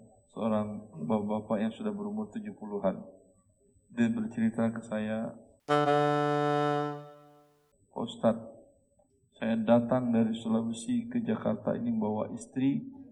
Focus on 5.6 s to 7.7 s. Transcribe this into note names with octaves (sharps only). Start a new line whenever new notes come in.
D3
D3